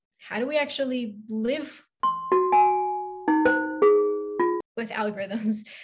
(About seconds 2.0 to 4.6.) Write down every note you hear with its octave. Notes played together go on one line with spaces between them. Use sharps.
C6
F#4
G#5
D#4
C5
G#4
F4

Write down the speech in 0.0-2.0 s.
how do we actually live